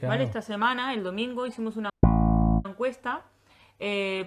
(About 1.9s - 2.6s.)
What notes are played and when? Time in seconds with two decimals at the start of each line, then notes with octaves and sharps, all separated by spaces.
2.03 A1